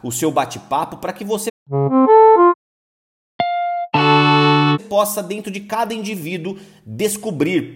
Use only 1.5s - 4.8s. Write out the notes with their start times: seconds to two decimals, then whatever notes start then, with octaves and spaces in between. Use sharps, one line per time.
1.69 C#3
1.89 C4
2.07 A4
2.37 F4
3.40 F5
3.94 D3 F#4 A4 A5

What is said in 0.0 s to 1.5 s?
o seu bate-papo para que você